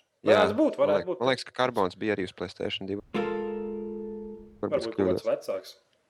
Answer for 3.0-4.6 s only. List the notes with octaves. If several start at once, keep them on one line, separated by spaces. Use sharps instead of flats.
G#3 F4 A4 A#4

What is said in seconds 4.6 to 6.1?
Varbūt, Varbūt kaut kāds vecāks.